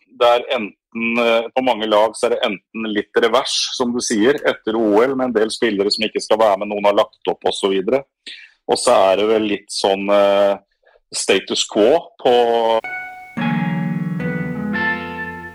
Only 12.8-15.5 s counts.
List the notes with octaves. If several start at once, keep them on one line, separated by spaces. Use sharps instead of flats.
F#5
D3 E3 F#3 A#3 C#5 G#5
F2 B3
G#3
F4 A4 A5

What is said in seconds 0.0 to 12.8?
det er enten eh, På mange lag så er det enten litt revers, som du sier, etter OL, med en del spillere som ikke skal være med, noen har lagt opp osv. Og så er det vel litt sånn eh, status quo på,